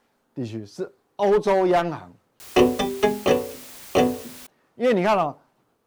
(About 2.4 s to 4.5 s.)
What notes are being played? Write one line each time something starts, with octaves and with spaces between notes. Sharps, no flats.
F#2 D3 F#3 B3 D4 F#4
G3 G4
G#3 G#4
F#2 D3 F#3 B3 D4
F#2 D3 F#3 B3 D4